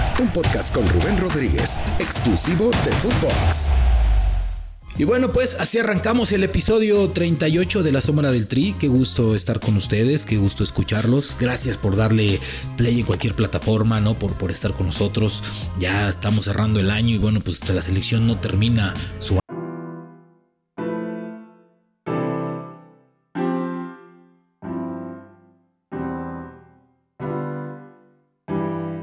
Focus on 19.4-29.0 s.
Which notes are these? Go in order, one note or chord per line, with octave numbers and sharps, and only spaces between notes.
E3 G3 B3 F4
F3 A3 E4 B4
C3 E3 G3 D4 A4
F3 C4 G4
G2 F3 C4 E4
E2 B2 G3 C4
D3 G3 B3 F4
G2 E3 G3